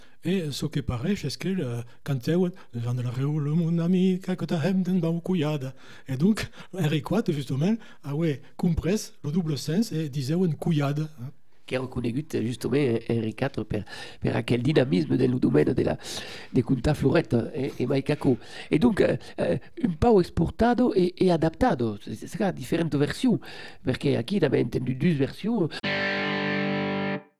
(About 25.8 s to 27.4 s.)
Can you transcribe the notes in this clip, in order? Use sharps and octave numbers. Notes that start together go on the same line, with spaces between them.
D3 G3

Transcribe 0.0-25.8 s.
et ce qui paraît, c'est que euh, reule, mon ami. Et donc, Henri IV, justement, a ouais, comprès le double sens et disait une couillade. Est reconnu justement Henri IV per, per aquel dynamisme del domaine de la de Cunta Floretta e, e Maicaco. Et donc, euh, euh, un peu exportado et, et adaptado. C'est ça, différentes versions. Parce qu'ici, on a entendu deux versions.